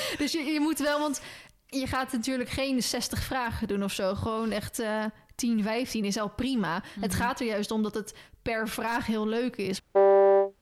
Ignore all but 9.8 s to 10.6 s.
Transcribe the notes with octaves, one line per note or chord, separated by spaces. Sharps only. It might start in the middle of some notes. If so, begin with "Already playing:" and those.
G3